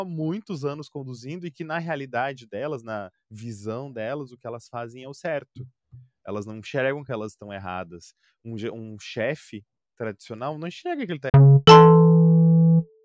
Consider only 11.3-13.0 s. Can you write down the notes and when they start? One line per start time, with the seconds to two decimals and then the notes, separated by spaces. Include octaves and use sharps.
11.34 C#3
11.67 E3 A4 A5 C6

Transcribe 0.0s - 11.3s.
muitos anos conduzindo e que na realidade delas, na visão delas, o que elas fazem é o certo. Elas não enxergam que elas estão erradas. Um, um chefe tradicional não enxerga que ele está